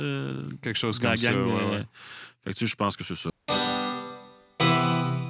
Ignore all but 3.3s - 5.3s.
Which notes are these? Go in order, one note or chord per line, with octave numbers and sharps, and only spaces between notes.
G3 B3 D4
C3 E3 B3 E4 B4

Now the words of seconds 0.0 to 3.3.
euh, Quelque chose comme ça. gang de- ouais, ouais. Fait que tu sais, je pense que c'est ça.